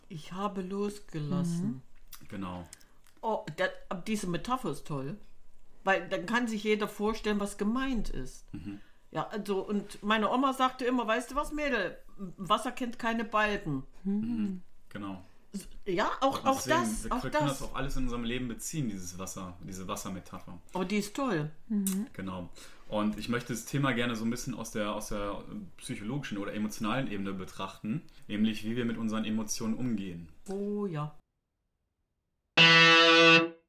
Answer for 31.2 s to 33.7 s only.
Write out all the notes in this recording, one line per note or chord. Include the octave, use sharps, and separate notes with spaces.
E3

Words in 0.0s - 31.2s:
Ich habe losgelassen. Mhm. Genau. Oh, das, diese Metapher ist toll. Weil dann kann sich jeder vorstellen, was gemeint ist. Mhm. Ja, also, und meine Oma sagte immer, weißt du was, Mädel, Wasser kennt keine Balken. Mhm. Genau. Ja, auch, auch deswegen, das. Wir auch können das. das auf alles in unserem Leben beziehen, dieses Wasser, diese Wassermetapher. Oh, die ist toll. Mhm. Genau. Und ich möchte das Thema gerne so ein bisschen aus der, aus der psychologischen oder emotionalen Ebene betrachten, nämlich wie wir mit unseren Emotionen umgehen. Oh ja.